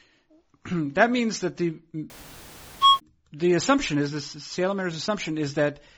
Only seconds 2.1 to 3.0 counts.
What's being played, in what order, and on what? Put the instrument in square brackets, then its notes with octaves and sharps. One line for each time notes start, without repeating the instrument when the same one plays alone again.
[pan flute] C#6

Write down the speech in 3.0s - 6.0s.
the assumption is this Mariners assumption is that